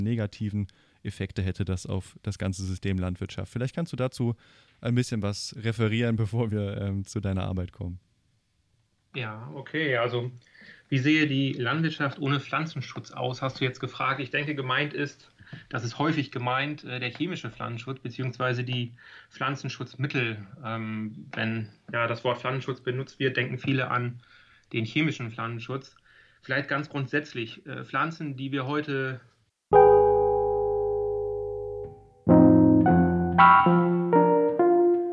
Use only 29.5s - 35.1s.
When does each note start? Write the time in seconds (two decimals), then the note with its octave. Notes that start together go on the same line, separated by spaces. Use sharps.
29.72 G#1 G#4 B4 G5
32.27 F2 A2 F3 C4 D#4
32.86 F2 F3 F#5
33.38 G5 B5 C#6 E6 F6
33.66 F3
34.13 D4 A#4
34.59 F4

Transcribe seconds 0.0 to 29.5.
negativen Effekte hätte das auf das ganze System Landwirtschaft. Vielleicht kannst du dazu ein bisschen was referieren, bevor wir ähm, zu deiner Arbeit kommen. Ja, okay. Also, wie sehe die Landwirtschaft ohne Pflanzenschutz aus, hast du jetzt gefragt. Ich denke, gemeint ist, das ist häufig gemeint, äh, der chemische Pflanzenschutz bzw. die Pflanzenschutzmittel. Ähm, wenn ja, das Wort Pflanzenschutz benutzt wird, denken viele an den chemischen Pflanzenschutz. Vielleicht ganz grundsätzlich, äh, Pflanzen, die wir heute